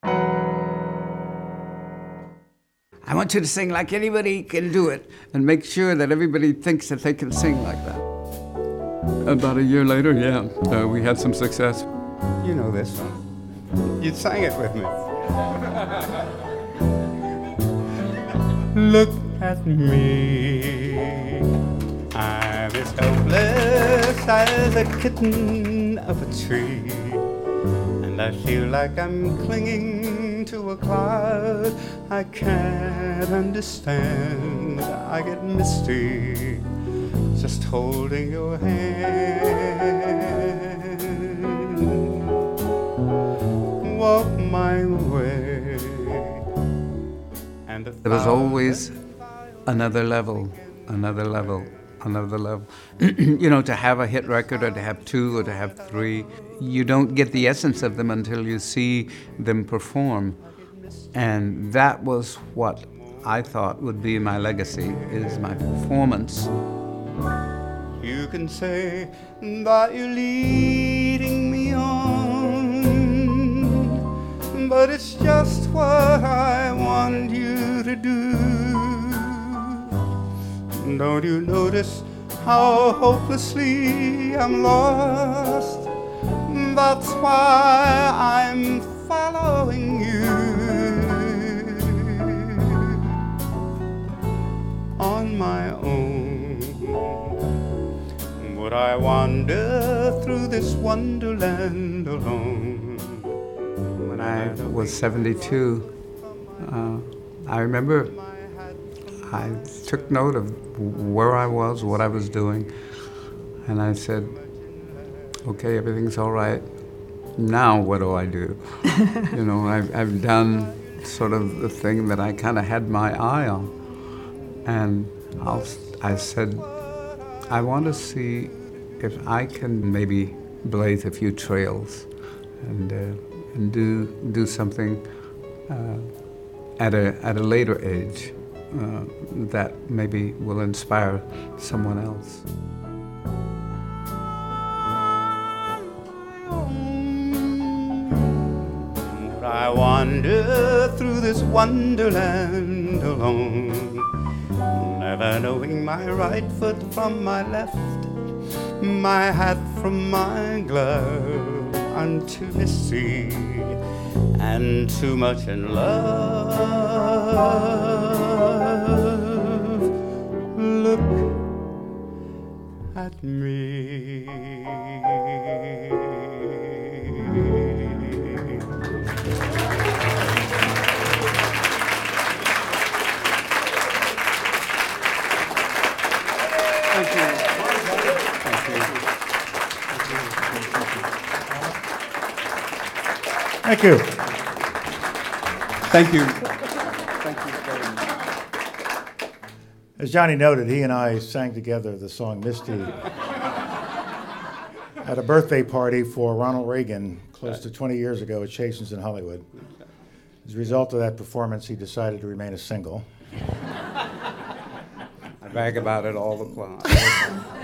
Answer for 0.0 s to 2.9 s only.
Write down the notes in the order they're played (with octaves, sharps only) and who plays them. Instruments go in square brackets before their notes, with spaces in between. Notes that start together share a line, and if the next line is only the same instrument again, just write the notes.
[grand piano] E1 F#3 B4 F#5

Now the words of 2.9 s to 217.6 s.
I want you to sing like anybody can do it, and make sure that everybody thinks that they can sing like that. About a year later, yeah, uh, we had some success. You know this one. You sang it with me. Look at me. I'm as helpless as a kitten up a tree. And I feel like I'm clinging to a cloud I can't understand. I get misty just holding your hand. Walk my way. There was always another level, another level, another level. you know, to have a hit record or to have two or to have three, you don't get the essence of them until you see them perform. And that was what I thought would be my legacy is my performance. You can say that you're leading me on, but it's just Don't you notice how hopelessly I'm lost? That's why I'm following you on my own. Would I wander through this wonderland alone? When I was 72, uh, I remember I took note of where I was, what I was doing, and I said, okay, everything's all right. Now what do I do? you know, I've, I've done sort of the thing that I kind of had my eye on. And I'll, I said, I want to see if I can maybe blaze a few trails and, uh, and do, do something uh, at, a, at a later age uh, that maybe will inspire someone else. I wander through this wonderland alone, never knowing my right foot from my left, my hat from my glove. I'm too misty and too much in love. At me. Thank you. Thank you. Thank you. Thank you. Thank you very much. As Johnny noted, he and I sang together the song Misty at a birthday party for Ronald Reagan close to 20 years ago at Chasen's in Hollywood. As a result of that performance, he decided to remain a single. I brag about it all the time.